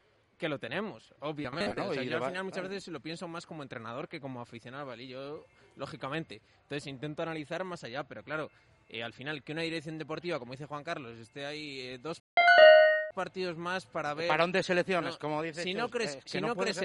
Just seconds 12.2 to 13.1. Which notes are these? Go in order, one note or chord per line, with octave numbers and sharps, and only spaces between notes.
F5
F#6
D#5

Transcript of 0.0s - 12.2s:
que lo tenemos, obviamente. Claro, O sea, y yo al va- final muchas claro. veces lo pienso más como entrenador que como aficionado, ¿vale? Y Yo, lógicamente. Entonces intento analizar más allá, pero claro, eh, al final que una dirección deportiva, como dice Juan Carlos, esté ahí eh, dos